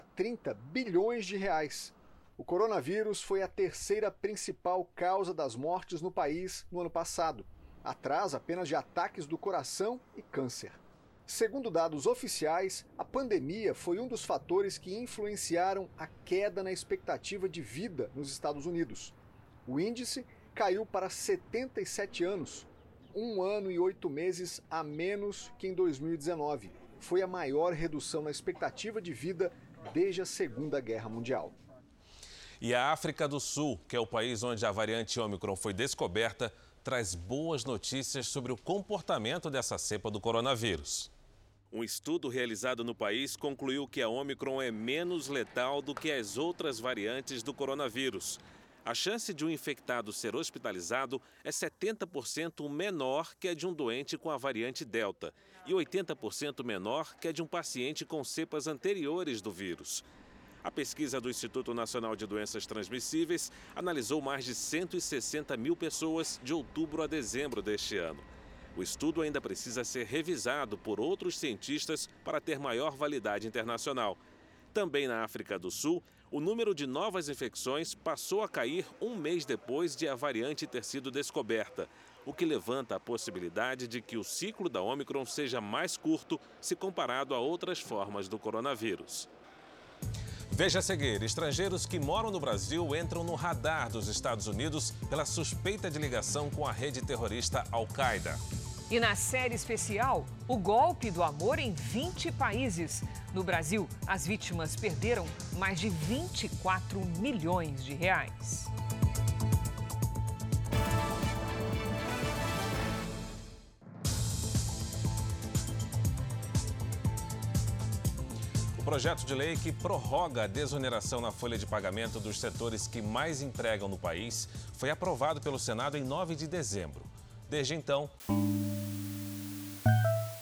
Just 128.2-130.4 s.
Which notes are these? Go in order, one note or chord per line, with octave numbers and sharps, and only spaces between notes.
G#2 D4
A2 F#5 G6
E5